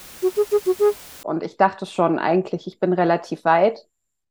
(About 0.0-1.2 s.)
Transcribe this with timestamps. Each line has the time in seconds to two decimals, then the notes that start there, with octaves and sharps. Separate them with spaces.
0.23 F#4
0.37 G#4
0.52 G#4
0.66 F#4
0.80 G#4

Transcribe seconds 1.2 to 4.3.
Und ich dachte schon eigentlich, ich bin relativ weit